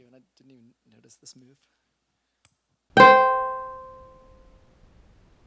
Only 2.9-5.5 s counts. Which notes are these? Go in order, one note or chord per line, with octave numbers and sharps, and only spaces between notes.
C5 G5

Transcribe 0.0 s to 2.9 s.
you, and I didn't even notice this move.